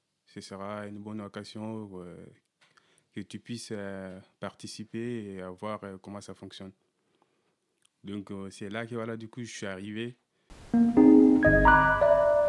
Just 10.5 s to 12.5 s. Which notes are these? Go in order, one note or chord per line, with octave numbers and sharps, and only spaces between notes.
A#3
C4 D#4 G#4
G1 D#5 G#6
A#5 B5 D6 F#6
D5 E5